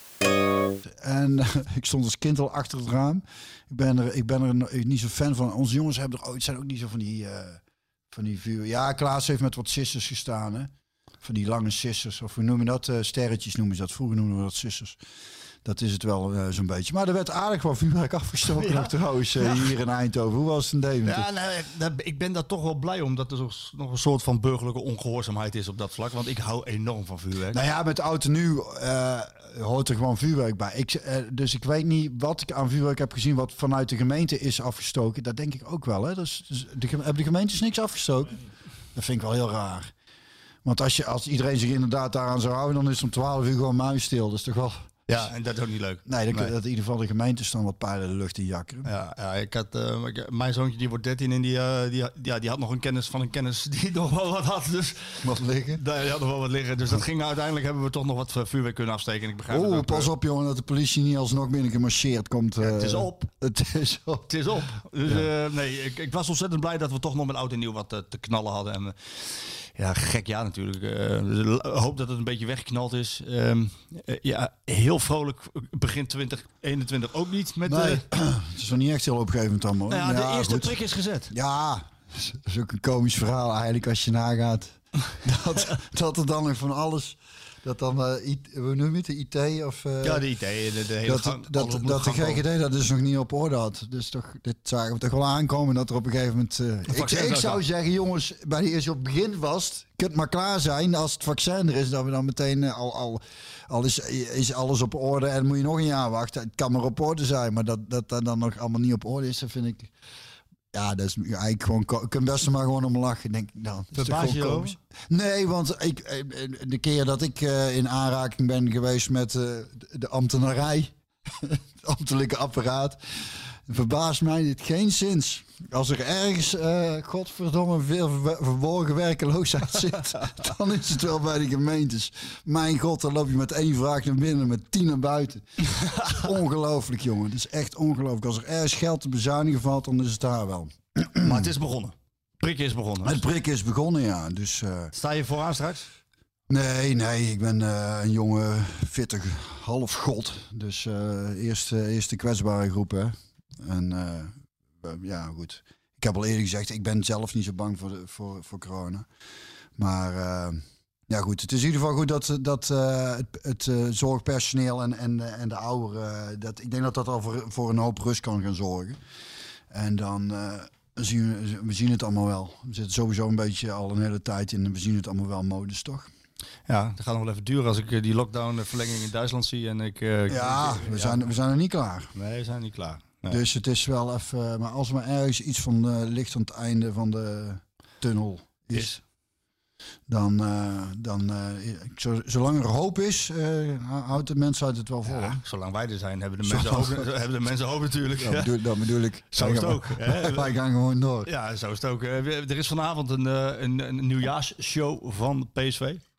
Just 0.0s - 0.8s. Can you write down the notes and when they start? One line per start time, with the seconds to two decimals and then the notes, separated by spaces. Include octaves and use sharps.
0.21 G2 C#5 D#5